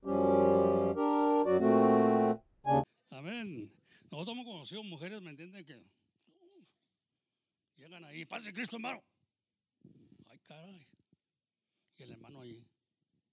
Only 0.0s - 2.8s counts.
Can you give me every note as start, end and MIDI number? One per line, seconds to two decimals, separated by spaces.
0.05 0.91 42
0.05 0.91 53
0.05 0.91 55
0.05 0.91 61
0.05 0.91 67
0.96 1.42 62
0.96 1.42 67
0.96 1.42 70
1.45 1.57 42
1.45 1.57 54
1.45 1.57 66
1.45 1.57 74
1.59 2.31 46
1.59 2.31 57
1.59 2.31 60
1.59 2.31 66
2.67 2.79 39
2.67 2.79 49
2.67 2.79 62
2.67 2.79 80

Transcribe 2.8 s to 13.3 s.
Amén. Nosotros hemos conocido mujeres, ¿me entienden? Que llegan ahí, pase Cristo, hermano. Ay, caray. Y el hermano ahí,